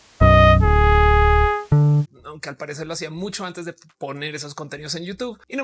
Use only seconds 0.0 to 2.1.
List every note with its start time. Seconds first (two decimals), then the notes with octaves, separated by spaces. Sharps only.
0.21 B1 F#2 D#5
0.63 D1 G#4
1.72 D3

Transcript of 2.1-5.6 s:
aunque al parecer lo hacía mucho antes de poner esos contenidos en YouTube y no